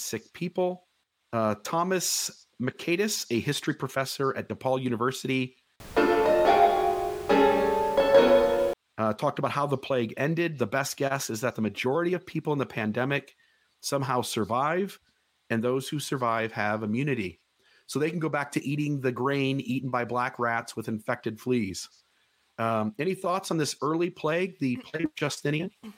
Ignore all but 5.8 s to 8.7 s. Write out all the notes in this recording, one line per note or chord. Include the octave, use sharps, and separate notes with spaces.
A3 D4 F4 A4
D#5
F4 F#4 G#4 F5 G5
G3 A3 C#4 G#4 A4
A4 C#5
B3 F4 A#4 C#5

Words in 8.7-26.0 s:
uh, talked about how the plague ended. The best guess is that the majority of people in the pandemic somehow survive, and those who survive have immunity. So they can go back to eating the grain eaten by black rats with infected fleas. Um, any thoughts on this early plague, the plague of Justinian?